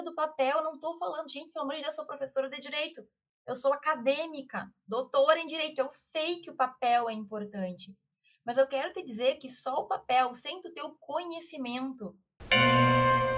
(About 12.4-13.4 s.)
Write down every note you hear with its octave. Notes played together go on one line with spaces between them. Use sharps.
B2 A#3 C5 D5 F5 F#5